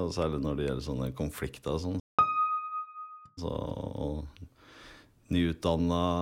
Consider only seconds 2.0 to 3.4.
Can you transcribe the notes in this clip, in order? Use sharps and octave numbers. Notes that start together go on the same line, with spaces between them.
D#6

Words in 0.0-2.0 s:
Og særlig når det gjelder sånne konflikter og sånn.